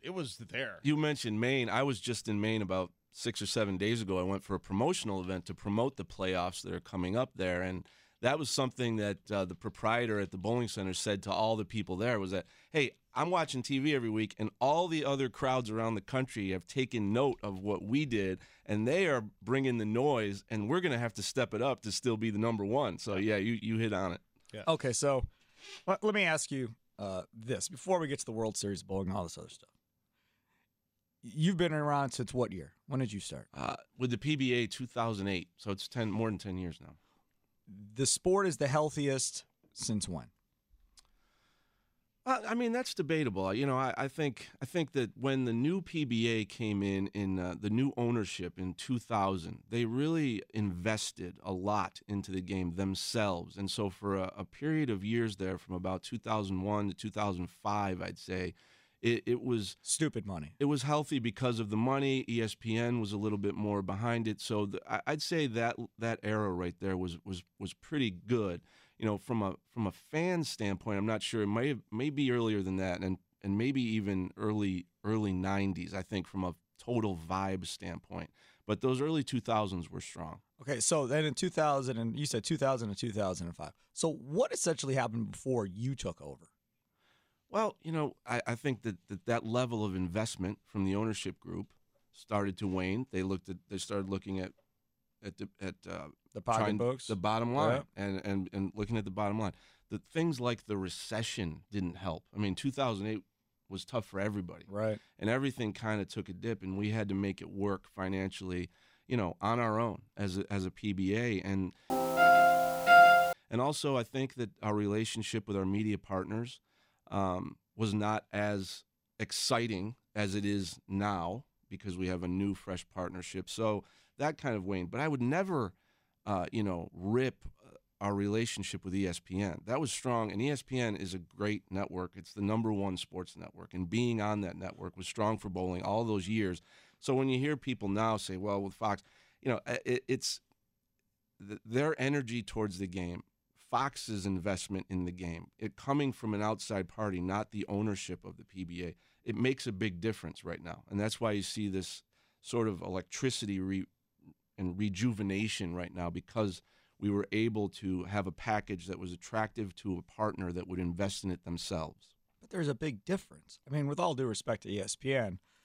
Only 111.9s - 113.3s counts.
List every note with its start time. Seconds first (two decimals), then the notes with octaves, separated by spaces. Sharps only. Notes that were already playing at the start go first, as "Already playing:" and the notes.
Already playing: C3 E3 C4
112.18 F5
112.87 F5